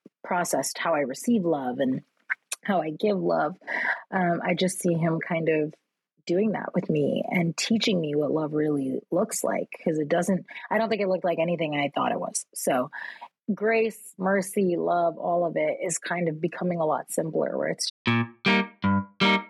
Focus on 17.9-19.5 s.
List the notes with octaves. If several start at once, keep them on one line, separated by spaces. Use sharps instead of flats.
A#2
G3 A#3 D#4
G2
G3 A#3 D#4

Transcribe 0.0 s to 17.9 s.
processed how I receive love and how I give love. Um, I just see Him kind of doing that with me and teaching me what love really looks like because it doesn't, I don't think it looked like anything I thought it was. So grace, mercy, love, all of it is kind of becoming a lot simpler where it's